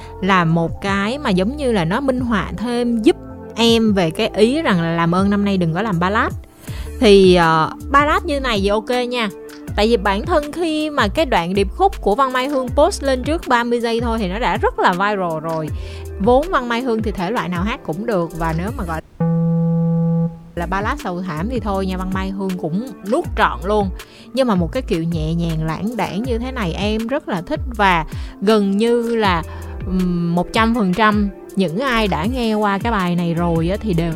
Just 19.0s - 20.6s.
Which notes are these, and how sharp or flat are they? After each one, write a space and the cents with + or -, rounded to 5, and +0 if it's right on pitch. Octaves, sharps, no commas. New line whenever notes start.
E3 +15